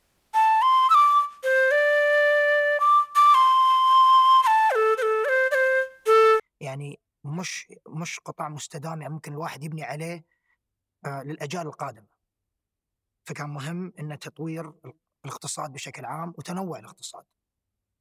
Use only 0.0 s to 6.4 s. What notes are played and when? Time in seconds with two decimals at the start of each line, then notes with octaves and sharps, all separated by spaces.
0.34 A5
0.62 C6
0.90 E6
0.94 D6
1.44 C5
1.71 D5
2.80 D6
3.16 D6
3.34 C6
4.43 C6
4.47 A5
4.71 C5
4.75 A4
4.98 C5
5.02 A4
5.25 D5
5.29 C5
5.51 D5
5.54 C5
6.06 A4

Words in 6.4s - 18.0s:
يعني مش مش قطاع مستدام يعني ممكن الواحد يبني عليه آه، للأجيال القادمة. فكان مهم إن تطوير الاقتصاد بشكل عام وتنوع الاقتصاد.